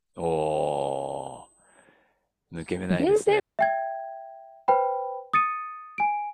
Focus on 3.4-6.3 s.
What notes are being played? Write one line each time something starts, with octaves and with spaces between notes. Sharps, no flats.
E5 G5 G#6
B4 C5 G5 B5
D#6 A6 C#7 D#7
G#5 D7